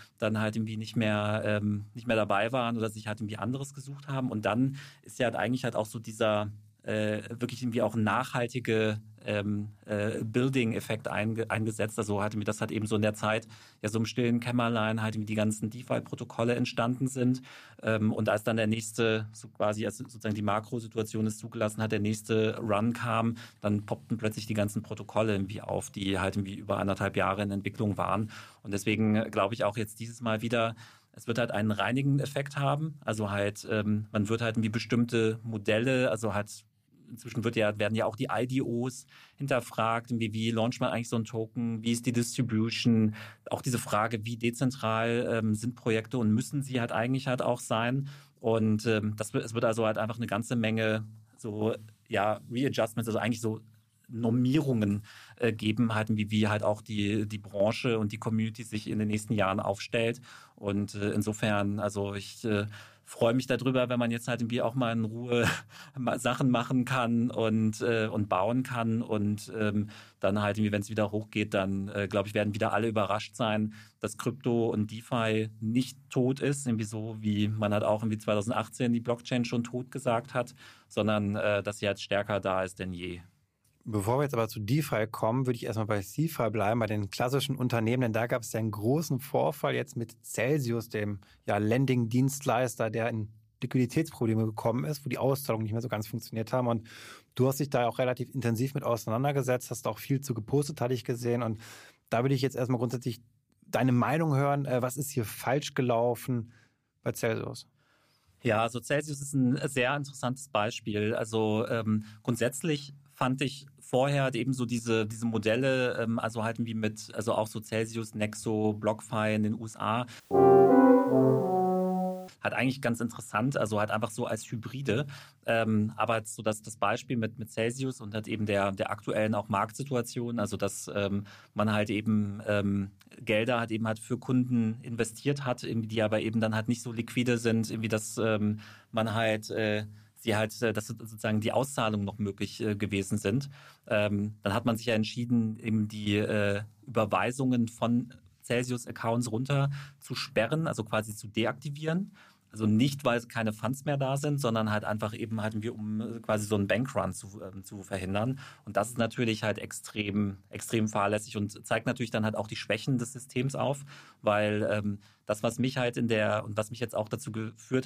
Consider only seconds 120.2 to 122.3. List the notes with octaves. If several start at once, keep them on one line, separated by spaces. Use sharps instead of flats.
F#2 C3 F4 G4
C4 C#4 B4
C3 A3
F#3